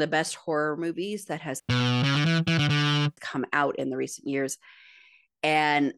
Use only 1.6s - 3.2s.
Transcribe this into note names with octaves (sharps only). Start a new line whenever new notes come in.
B2
C#3
D3
E3
E3
D3
D3